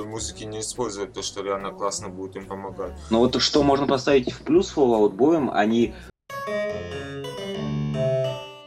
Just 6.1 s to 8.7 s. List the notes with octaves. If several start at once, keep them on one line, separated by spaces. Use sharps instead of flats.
C#5
G#3
F2
C#3
B4
G3
D2
C3
D4